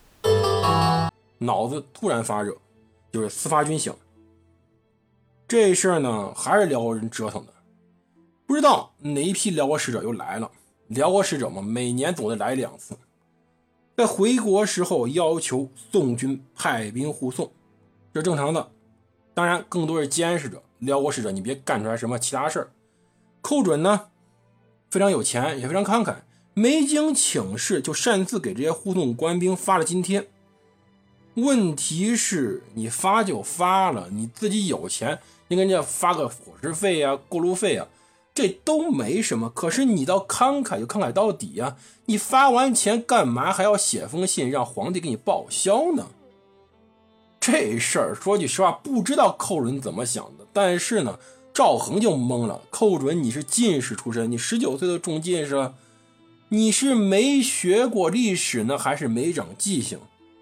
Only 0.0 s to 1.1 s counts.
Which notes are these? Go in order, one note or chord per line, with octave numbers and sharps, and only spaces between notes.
G2 A4
G4
E3 F#4
F#4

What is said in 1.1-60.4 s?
脑子突然发热，就是司发军饷。这事儿呢，还是辽国人折腾的。不知道哪一批辽国使者又来了。辽国使者嘛，每年总得来两次。在回国时候，要求宋军派兵护送，这正常的。当然，更多是监视着辽国使者，你别干出来什么其他事儿。寇准呢，非常有钱，也非常慷慨，没经请示就擅自给这些护送官兵发了津贴。问题是，你发就发了，你自己有钱，应该人家发个伙食费呀、过路费啊。这都没什么，可是你倒慷慨就慷慨到底呀！你发完钱干嘛还要写封信让皇帝给你报销呢？这事儿说句实话，不知道寇准怎么想的。但是呢，赵恒就懵了。寇准，你是进士出身，你十九岁都中进士了，你是没学过历史呢，还是没长记性？